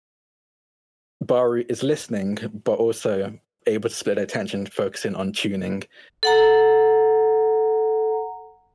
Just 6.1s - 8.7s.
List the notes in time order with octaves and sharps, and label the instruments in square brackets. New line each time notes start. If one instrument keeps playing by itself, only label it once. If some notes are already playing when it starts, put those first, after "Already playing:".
[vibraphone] A4 F#5 A#5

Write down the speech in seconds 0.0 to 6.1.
Baru is listening but also able to split attention focusing on tuning